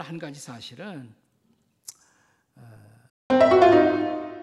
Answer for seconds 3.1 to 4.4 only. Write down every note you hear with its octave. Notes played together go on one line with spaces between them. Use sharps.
C4
E5
F#4
F4
D#4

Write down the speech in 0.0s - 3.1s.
한 가지 사실은 어,